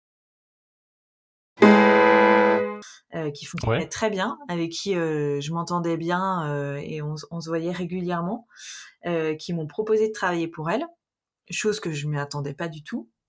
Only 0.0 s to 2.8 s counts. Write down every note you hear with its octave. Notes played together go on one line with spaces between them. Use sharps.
A2 G#3 B4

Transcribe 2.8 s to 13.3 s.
euh, qui fonctionnait très bien, avec qui euh, je m'entendais bien euh, et on, on, se voyait régulièrement, qui m'ont proposé de travailler pour elles, chose que je ne m'y attendais pas du tout